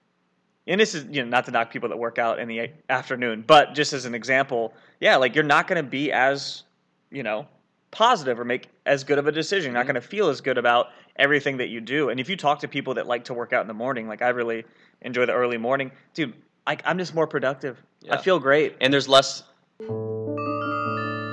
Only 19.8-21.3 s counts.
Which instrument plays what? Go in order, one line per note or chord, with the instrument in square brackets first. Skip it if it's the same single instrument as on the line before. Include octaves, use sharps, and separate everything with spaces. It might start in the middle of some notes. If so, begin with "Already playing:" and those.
Already playing: [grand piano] A3
A2
A3
D4
[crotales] D6
[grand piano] D4 [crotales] D#6
[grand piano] D4 [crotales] F6
[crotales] D#6
[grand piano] A2
[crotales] A6
[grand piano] D4